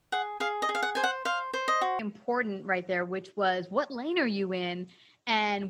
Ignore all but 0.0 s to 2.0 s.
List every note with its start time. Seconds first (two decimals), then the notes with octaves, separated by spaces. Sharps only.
0.12 G#4 F#5
0.40 G#4 F5
0.62 D#5
0.69 G#4
0.75 F5
0.83 F#5
0.95 C5 G#5
1.04 F#5
1.25 C5 F5
1.53 C5
1.68 D#5
1.81 F#4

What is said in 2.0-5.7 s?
important right there, which was what lane are you in and